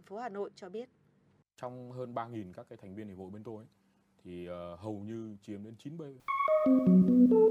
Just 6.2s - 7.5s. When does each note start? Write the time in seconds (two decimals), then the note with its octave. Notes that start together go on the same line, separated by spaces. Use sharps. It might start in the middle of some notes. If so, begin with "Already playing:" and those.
6.28 C#6
6.48 D#5
6.66 C4
6.87 F#3
7.08 B3
7.31 A4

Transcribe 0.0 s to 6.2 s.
phố Hà Nội cho biết. Trong hơn 3.000 các cái thành viên hiệp hội bên tôi thì ờ, hầu như chiếm đến